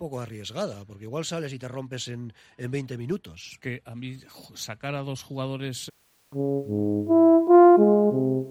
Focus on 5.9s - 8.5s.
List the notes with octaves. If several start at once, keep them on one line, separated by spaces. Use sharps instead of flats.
C#3
G#2
E4
F4
G#3
C3